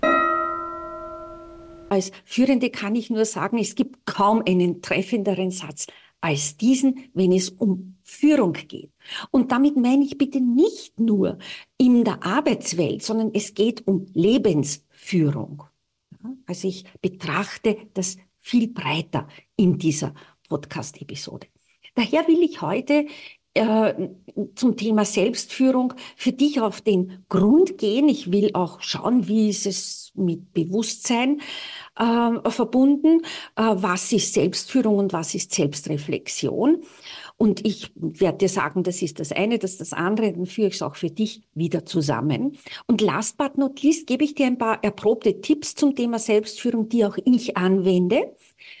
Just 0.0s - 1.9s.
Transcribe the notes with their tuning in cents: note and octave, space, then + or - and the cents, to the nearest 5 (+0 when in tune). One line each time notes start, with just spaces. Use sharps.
E4 +45 D#5 +35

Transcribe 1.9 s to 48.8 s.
als Führende kann ich nur sagen, es gibt kaum einen treffenderen Satz als diesen, wenn es um Führung geht. Und damit meine ich bitte nicht nur in der Arbeitswelt, sondern es geht um Lebensführung. Also ich betrachte das viel breiter in dieser Podcast-Episode. Daher will ich heute äh, zum Thema Selbstführung für dich auf den Grund gehen. Ich will auch schauen, wie ist es mit Bewusstsein äh, verbunden, äh, was ist Selbstführung und was ist Selbstreflexion. Und ich werde dir sagen, das ist das eine, das ist das andere, dann führe ich es auch für dich wieder zusammen. Und last but not least gebe ich dir ein paar erprobte Tipps zum Thema Selbstführung, die auch ich anwende.